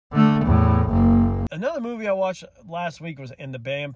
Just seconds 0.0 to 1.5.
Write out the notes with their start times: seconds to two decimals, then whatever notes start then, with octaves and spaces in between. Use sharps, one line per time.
0.12 D3 A3
0.45 E2 A2
0.89 F#1 A#3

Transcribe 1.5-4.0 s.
another movie I watched last week was and the band